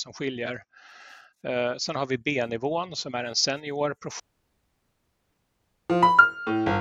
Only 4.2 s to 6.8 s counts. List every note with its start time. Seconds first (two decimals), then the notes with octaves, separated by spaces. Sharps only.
5.90 F3
6.03 B5
6.19 F6
6.47 A2
6.66 G1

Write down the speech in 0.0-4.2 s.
som skiljer. Eh, sen har vi B-nivån som är en senior